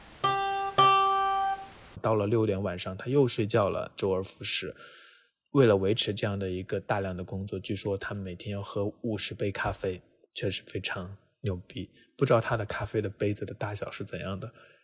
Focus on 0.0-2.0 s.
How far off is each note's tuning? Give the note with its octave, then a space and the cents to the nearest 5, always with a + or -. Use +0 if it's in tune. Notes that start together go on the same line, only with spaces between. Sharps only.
G4 +5
G4 -10